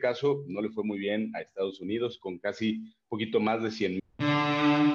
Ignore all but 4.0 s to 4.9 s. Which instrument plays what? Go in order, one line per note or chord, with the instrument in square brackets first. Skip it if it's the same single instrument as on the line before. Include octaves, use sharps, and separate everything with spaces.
[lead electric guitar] D3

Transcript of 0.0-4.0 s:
caso no le fue muy bien a Estados Unidos con casi poquito más de 100